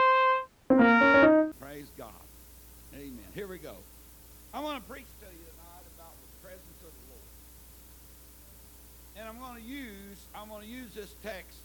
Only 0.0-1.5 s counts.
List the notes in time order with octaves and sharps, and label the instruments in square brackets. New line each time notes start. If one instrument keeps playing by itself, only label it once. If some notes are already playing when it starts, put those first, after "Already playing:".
Already playing: [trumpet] C5
[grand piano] C4
[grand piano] A#3 [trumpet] A#4
[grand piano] C#4
C#4
D#4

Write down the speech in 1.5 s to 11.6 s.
Praise God. Amen. Here we go. I want to preach to you tonight about the presence of the Lord. And I'm going to use I'm going to use this text.